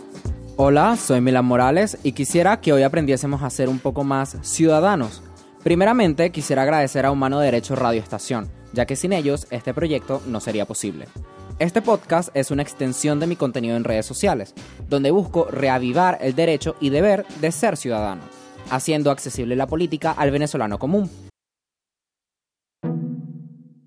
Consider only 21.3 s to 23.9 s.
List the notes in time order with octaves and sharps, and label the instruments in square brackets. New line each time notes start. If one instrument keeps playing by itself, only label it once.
[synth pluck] D3 E3 A#3 B3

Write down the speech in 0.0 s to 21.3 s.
Hola, soy Milan Morales y quisiera que hoy aprendiésemos a ser un poco más ciudadanos. Primeramente, quisiera agradecer a Humano Derecho Radio Estación, ya que sin ellos este proyecto no sería posible. Este podcast es una extensión de mi contenido en redes sociales, donde busco reavivar el derecho y deber de ser ciudadano, haciendo accesible la política al venezolano común,